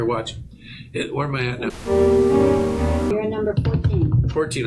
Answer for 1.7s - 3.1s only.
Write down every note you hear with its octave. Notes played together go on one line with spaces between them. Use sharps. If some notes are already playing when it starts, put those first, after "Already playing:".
E2 B2 G3 A#3
G#2 D#3 G3 A#3 C#4
D#2 D#3 G3 B3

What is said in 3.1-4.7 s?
You're now? number 14.